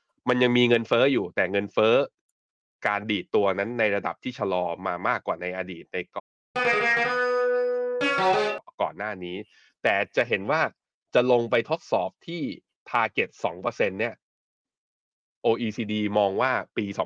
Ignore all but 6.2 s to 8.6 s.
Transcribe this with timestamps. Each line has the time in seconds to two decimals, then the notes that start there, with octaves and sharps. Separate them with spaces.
6.56 B3
6.65 A#3
6.73 G#3
6.81 A#3
6.97 A#3
7.05 B3
8.01 C#4
8.18 F#3
8.33 G#3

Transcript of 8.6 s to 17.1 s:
ก่อนหน้านี้แต่จะเห็นว่าจะลงไปทดสอบที่ target 2%เนี่ย OECD มองว่าปี